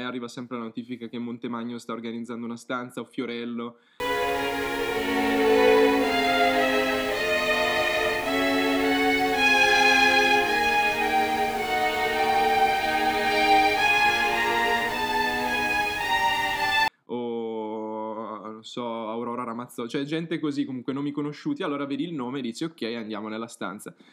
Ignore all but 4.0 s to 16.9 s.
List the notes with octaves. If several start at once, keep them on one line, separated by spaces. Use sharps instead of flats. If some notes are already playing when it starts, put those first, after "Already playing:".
Already playing: C#4 F4 G#4 B4
A#4
A3 C#4 F#4 A4
B4
C4 D#4 G#4 F5
E5
B3 D4 F4 A4 D#5
C#4 F#4 A4 E5
F#5
C4 F4 G#4 G#5
A#3 D#4 G#4 G#5
G5
A#3 D#4 F#4 A4 F#5
G5
A#3 D#4 G#4
G5
A#3 D4 F4 G#4 G#5
A#5
B3 D#4 G#4 A5
G#5
D4 G4 A#5
A5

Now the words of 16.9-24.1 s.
o non so, Aurora Ramazzoli, cioè gente così, comunque nomi conosciuti, allora vedi il nome e dici ok, andiamo nella stanza.